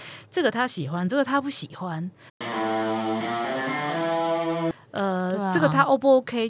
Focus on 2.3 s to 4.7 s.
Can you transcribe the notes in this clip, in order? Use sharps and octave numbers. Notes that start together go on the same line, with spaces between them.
A#2
A2
A#2
C3
C3
D3
E3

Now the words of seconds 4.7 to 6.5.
呃，啊、这个他 O 不 OK？